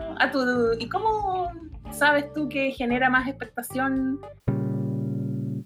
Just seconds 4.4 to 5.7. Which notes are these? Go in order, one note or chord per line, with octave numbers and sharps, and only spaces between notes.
A#2 C#3 G3